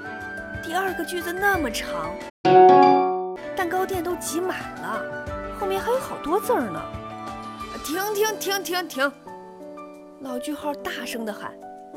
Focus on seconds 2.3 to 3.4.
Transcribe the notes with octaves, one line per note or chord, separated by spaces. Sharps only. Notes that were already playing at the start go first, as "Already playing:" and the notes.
F#3
C#4
D6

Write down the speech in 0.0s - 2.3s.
：“第二个句子那么长。”